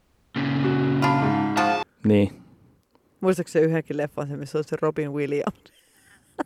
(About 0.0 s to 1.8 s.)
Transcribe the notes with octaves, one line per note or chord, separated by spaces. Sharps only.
A#2 C#3
F#4
D4 F4 B5
G#2
F3 F4 F#4 A5